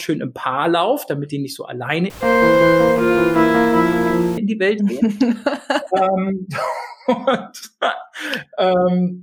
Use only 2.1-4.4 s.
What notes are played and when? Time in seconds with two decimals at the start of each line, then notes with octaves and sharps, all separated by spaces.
2.23 A#3 C5
2.42 E3
2.61 E3
2.80 A#3
2.98 A#3 F4
3.17 E3
3.35 A#3 E4
3.54 A#3
3.73 F3 E4
3.92 A#3
4.11 F3